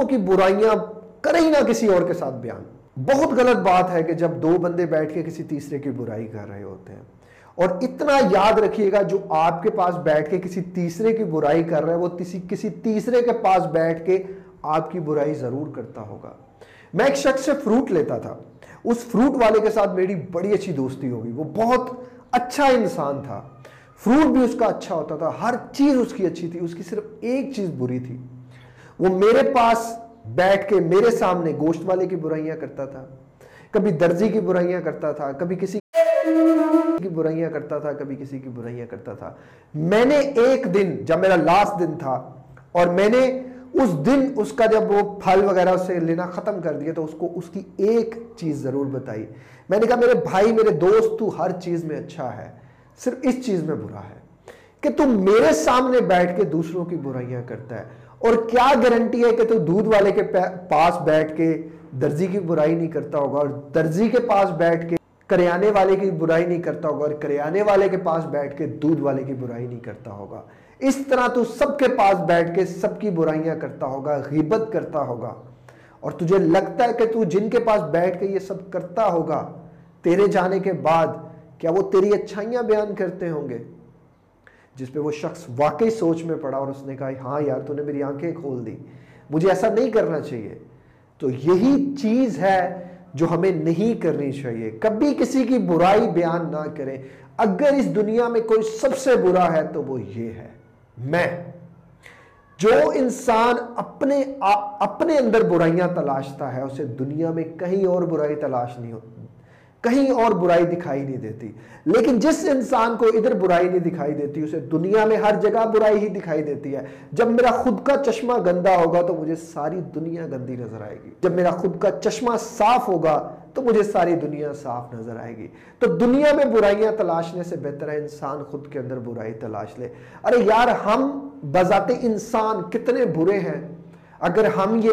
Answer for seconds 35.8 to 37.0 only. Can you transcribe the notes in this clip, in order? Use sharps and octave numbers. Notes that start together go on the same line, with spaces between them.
E5
D#5
C#5
E4
E4
E4
D#4
E4